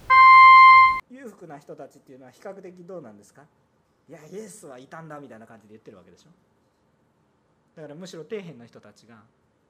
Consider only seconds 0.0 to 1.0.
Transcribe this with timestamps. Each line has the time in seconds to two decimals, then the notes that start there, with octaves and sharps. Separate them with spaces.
0.10 C6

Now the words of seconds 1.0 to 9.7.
福な人たちっていうのは比較的どうなんですか？いやイエスはいたんだみたいな感じで言ってるわけでしょ。だからむしろ底辺の人たちが